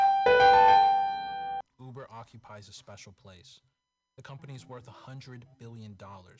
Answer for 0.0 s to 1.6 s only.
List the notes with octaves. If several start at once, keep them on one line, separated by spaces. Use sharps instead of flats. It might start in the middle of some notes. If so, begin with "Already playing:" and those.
Already playing: G5
B4
G5
A5
G5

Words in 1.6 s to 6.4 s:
Uber occupies a special place. The company is worth $100 billion.